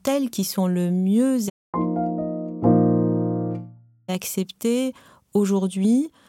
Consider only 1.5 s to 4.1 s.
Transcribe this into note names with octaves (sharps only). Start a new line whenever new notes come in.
F3 A#3 D#4 C6
F5
D#5
A#2 F3 A#3 D#4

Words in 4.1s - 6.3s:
acceptées aujourd'hui